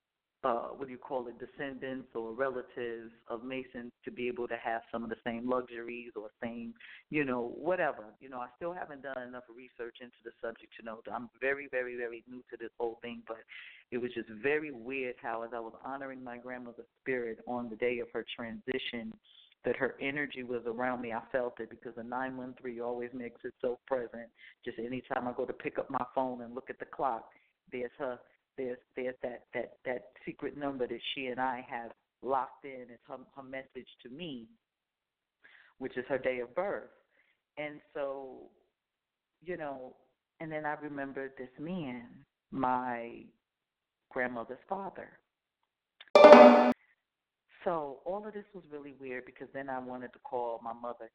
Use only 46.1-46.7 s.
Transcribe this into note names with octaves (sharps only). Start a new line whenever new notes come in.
D5
D4
B3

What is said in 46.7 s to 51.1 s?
So all of this was really weird because then I wanted to call my mother